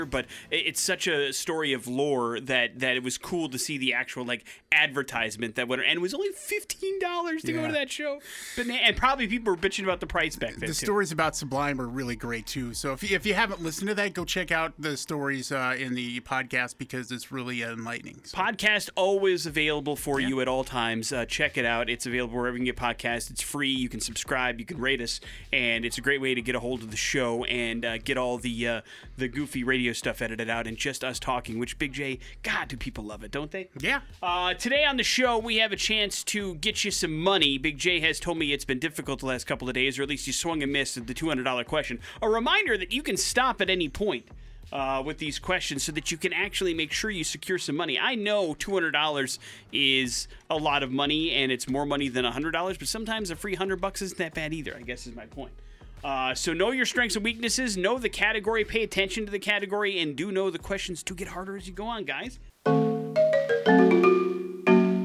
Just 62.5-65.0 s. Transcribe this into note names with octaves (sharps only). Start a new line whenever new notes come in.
D#3 A3 C4 A4
D#5
C#5
A#4
F#3 A3 C4 A4
F#4
F4
F#4
F#3 A#3 C#4 F#4